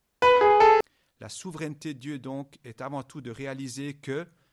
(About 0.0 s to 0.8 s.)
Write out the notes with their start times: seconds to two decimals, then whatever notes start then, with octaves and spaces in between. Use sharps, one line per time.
0.22 B4
0.41 G#4
0.60 A4